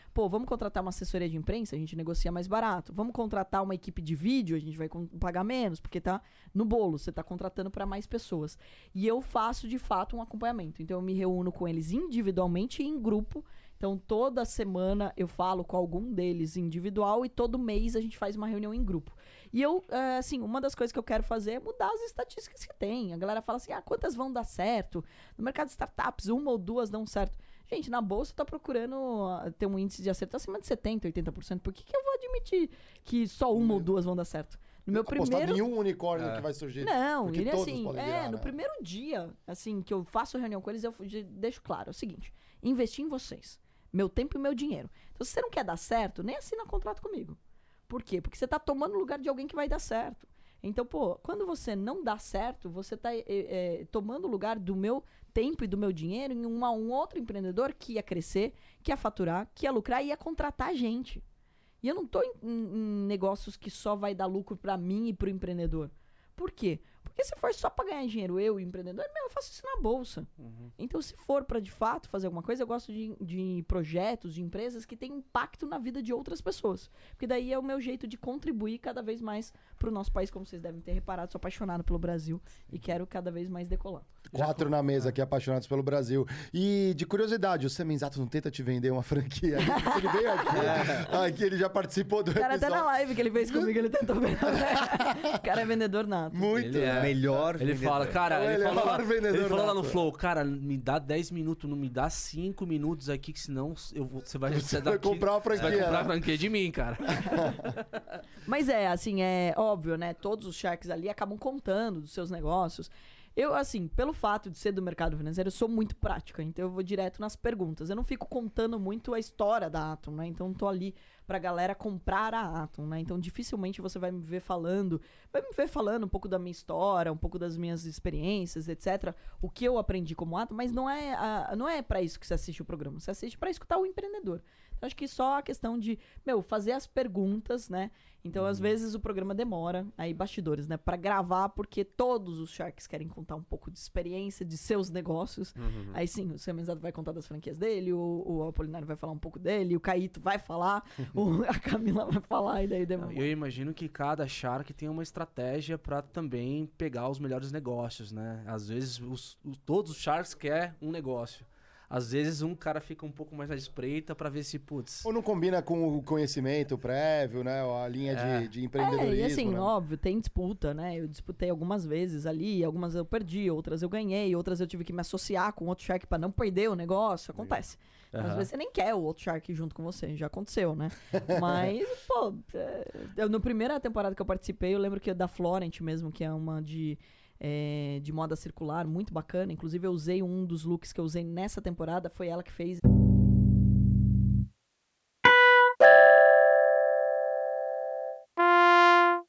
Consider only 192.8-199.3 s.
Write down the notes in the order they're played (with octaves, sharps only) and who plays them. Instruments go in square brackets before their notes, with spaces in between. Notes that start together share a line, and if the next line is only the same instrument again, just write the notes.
[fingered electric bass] B1 G2
[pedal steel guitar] B4
[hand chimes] C5 D5 E5 G5 G#6 A6
[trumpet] F4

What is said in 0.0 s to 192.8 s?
pô, vamos contratar uma assessoria de imprensa, a gente negocia mais barato. Vamos contratar uma equipe de vídeo, a gente vai pagar menos, porque tá no bolo, você tá contratando para mais pessoas. E eu faço de fato um acompanhamento. Então eu me reúno com eles individualmente e em grupo. Então toda semana eu falo com algum deles individual e todo mês a gente faz uma reunião em grupo. E eu, é, assim, uma das coisas que eu quero fazer é mudar as estatísticas que tem. A galera fala assim: ah, quantas vão dar certo? No mercado de startups, uma ou duas dão certo. Gente, na bolsa tá procurando ah, ter um índice de acerto acima de 70%, 80%. Por que, que eu vou admitir que só uma ou duas vão dar certo? No meu Apostar primeiro. em um unicórnio que vai surgir. Não, ele assim, podem é, virar, no né? primeiro dia, assim, que eu faço reunião com eles, eu de- deixo claro, é o seguinte, investir em vocês, meu tempo e meu dinheiro. Então, se você não quer dar certo, nem assina contrato comigo. Por quê? Porque você tá tomando o lugar de alguém que vai dar certo. Então, pô, quando você não dá certo, você tá é, é, tomando o lugar do meu tempo e do meu dinheiro em uma- um outro empreendedor que ia crescer, que ia faturar, que ia lucrar e ia contratar gente. E eu não tô em, em- em negócios que só vai dar lucro pra mim e pro empreendedor. Por quê? Porque se for só pra ganhar dinheiro, eu e o empreendedor, meu, eu faço isso na bolsa. Então, se for pra de fato fazer alguma coisa, eu gosto de, de projetos, de empresas que têm impacto na vida de outras pessoas. Porque daí é o meu jeito de contribuir cada vez mais pro nosso país, como vocês devem ter reparado. Sou apaixonado pelo Brasil e quero cada vez mais decolar. Quatro na mesa aqui, apaixonados pelo Brasil. E de curiosidade, o Semenzato não tenta te vender uma franquia? Ele veio aqui, aqui ele já participou do O cara até na episódio. live que ele fez comigo, ele tentou vender. o cara é vendedor nato. Muito. Ele é melhor Ele vendedor. fala, cara, É o ele falou, melhor lá, vendedor ele falou lá no. Flow, cara, me dá 10 minutos, não me dá 5 minutos aqui, que senão eu vou- você vai, Você sair vai daqui- comprar uma Você vai franquia, comprar a franquia de mim, cara. Mas é, assim, é óbvio, né? Todos os sharks ali acabam contando dos seus negócios. Eu, assim, pelo fato de ser do mercado financeiro, eu sou muito prática, então eu vou direto nas perguntas. Eu não fico contando muito a história da Atom, né? Então eu tô ali pra galera comprar a Atom, né? Então dificilmente você vai me ver falando, vai me ver falando um pouco da minha história, um pouco das minhas experiências, etc. O que eu aprendi como Atom, mas não é, a, não é para isso que você assiste o programa. Você assiste pra escutar o empreendedor. Então acho que só a questão de, meu, fazer as perguntas, né? Então, às vezes, o programa demora, aí, bastidores, né? Pra gravar, porque todos os Sharks querem contar um pouco de experiência de seus negócios. Aí sim, o Semenzado vai contar das franquias dele, o, o Apolinário vai falar um pouco dele, o Caíto vai falar, a Camila vai falar, e daí demora. Eu imagino que cada Shark tem uma estratégia pra também pegar os melhores negócios, né? Às vezes os- os- todos os Sharks querem um negócio. Às vezes um cara fica um pouco mais na espreita pra ver se, putz, Ou não combina com o conhecimento prévio, né? ou A linha de, de empreendedorismo. É, e assim, né? óbvio, tem disputa, né? Eu disputei algumas vezes ali, algumas eu perdi, outras eu ganhei, outras eu tive que me associar com outro Shark pra não perder o negócio. Acontece. Às Aham. vezes você nem quer o outro Shark junto com você, já aconteceu, né? Mas, pô, é, eu, no primeira temporada que eu participei, eu lembro que da Florent mesmo, que é uma de. É, de moda circular, muito bacana. Inclusive, eu usei um dos looks que eu usei nessa temporada, foi ela que fez,